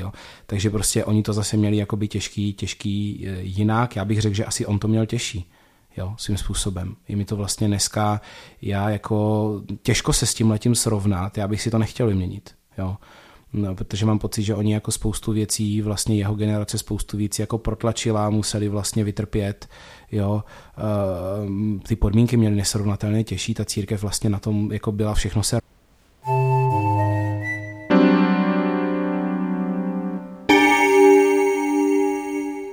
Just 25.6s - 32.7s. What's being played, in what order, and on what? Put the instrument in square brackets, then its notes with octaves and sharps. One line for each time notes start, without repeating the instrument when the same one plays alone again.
[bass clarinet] C3 [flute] A5
[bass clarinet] G#2 [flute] A5
[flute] D#5
B6
[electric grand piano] F#3 G3 C4 D4
[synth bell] D4 G4 G#5 A#5 C#7